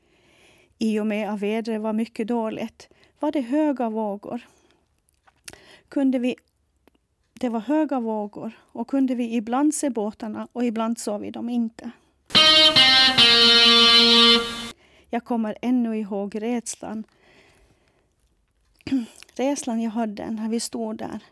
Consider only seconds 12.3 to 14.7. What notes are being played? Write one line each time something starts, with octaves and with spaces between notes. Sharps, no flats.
D#4
C4
A#3